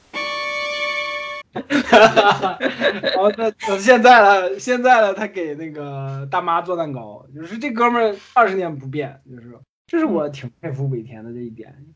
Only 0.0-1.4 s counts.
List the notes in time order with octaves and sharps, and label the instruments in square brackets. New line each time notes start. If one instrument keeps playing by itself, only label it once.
[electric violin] D5 C#6